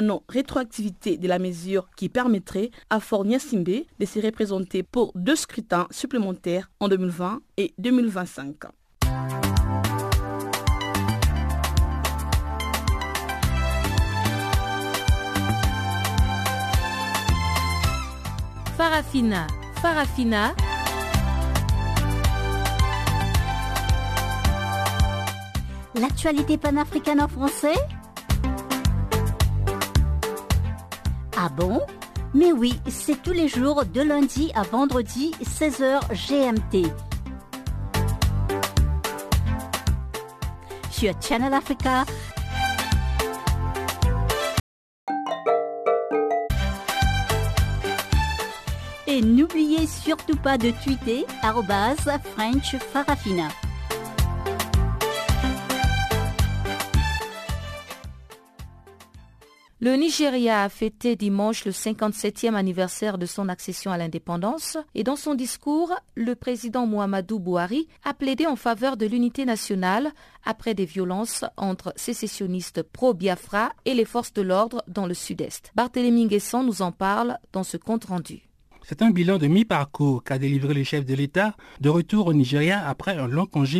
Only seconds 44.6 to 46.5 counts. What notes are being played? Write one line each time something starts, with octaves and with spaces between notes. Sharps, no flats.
D4 G5
E5 F#5 C6
G#4 A#4 D#5 F5 F#5
G#4 A#4 C5 D#5 F5
D4 A4 G5
F5